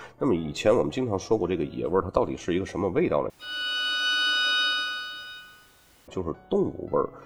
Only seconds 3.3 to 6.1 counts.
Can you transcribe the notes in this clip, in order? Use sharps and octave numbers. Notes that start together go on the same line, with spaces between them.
D#6 F#6